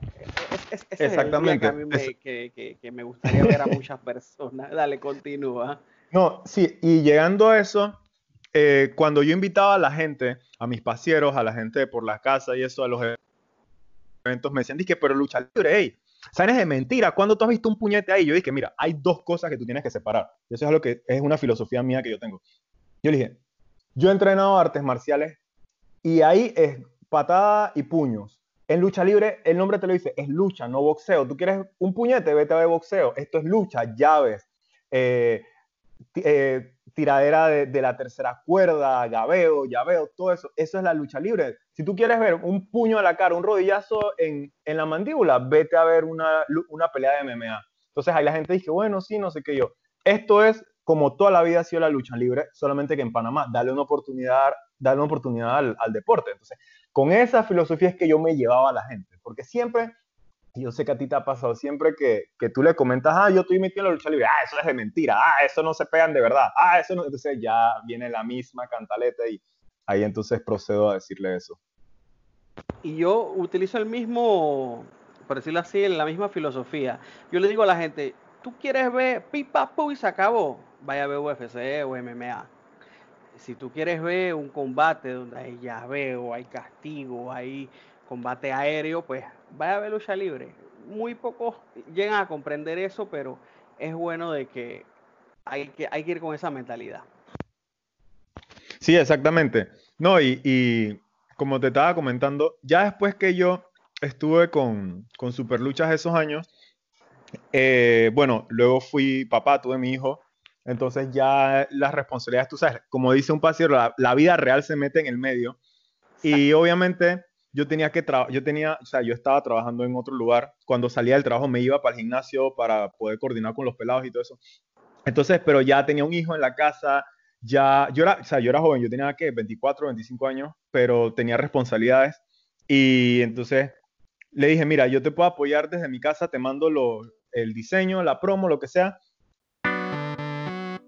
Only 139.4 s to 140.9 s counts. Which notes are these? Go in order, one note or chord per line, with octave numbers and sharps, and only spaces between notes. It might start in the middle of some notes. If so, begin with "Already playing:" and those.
F#3 B3 D4
D3
D3
F#3